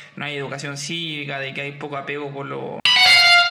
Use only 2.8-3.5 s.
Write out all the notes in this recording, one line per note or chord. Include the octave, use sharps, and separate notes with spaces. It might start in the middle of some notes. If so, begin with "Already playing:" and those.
B5
F#5
F5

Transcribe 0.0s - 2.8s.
no hay educación cívica, de que hay poco apego por,